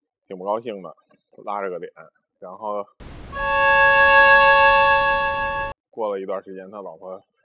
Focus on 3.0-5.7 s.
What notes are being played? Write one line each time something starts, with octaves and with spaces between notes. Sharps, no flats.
C#5 A5